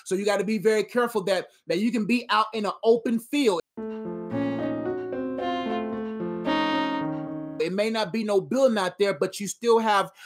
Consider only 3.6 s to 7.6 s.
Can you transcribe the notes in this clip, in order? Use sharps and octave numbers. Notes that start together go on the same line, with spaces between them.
A3
F3
A#2 C#4
D#4
F#4
C4
C4 F4
A3
A3
F3
C#4 D#4
C#4
D#3
D#3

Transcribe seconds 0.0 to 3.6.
So you got to be very careful that that you can be out in an open field.